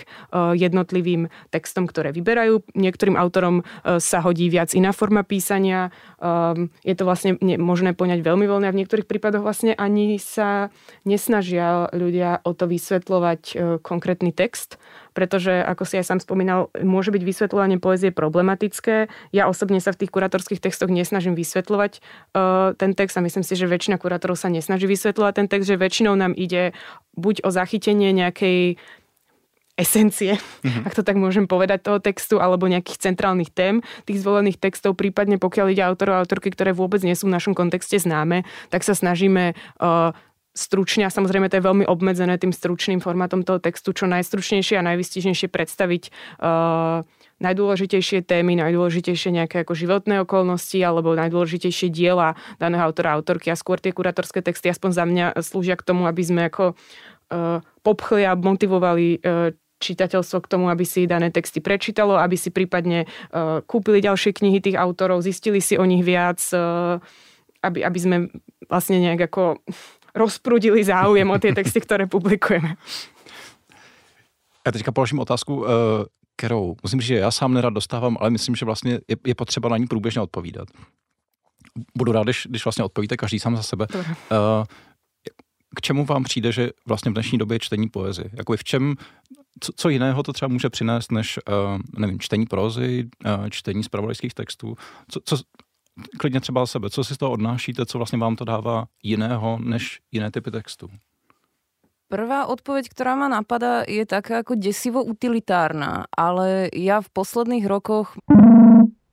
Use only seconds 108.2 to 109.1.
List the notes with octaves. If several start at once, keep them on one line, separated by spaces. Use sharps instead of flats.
G#3 A#3 C4 D4